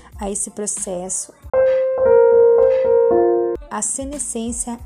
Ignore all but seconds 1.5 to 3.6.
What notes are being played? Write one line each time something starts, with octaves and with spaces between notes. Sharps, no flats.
C5
C5
A#4
A#4
C5
A#4
F4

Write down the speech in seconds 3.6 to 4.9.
a senescência